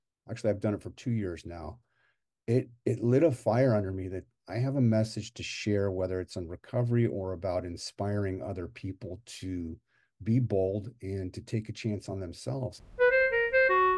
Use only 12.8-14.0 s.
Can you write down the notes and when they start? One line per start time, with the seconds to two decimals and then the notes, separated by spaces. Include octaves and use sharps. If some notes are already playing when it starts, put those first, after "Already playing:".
13.00 B4
13.11 C5
13.32 A#4
13.53 C5
13.69 F#4